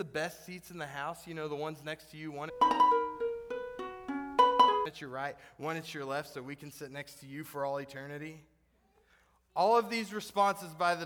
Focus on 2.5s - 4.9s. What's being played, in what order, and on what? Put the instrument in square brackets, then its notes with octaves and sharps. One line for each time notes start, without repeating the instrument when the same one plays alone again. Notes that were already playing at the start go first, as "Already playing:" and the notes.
Already playing: [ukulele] B4
D#4 B5
A#5
B5
A#4
A#4
B4
F#4
C#4
B4 B5
B5
G#4